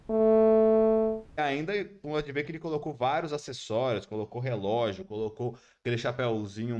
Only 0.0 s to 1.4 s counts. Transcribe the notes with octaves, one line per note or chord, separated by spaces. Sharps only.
A3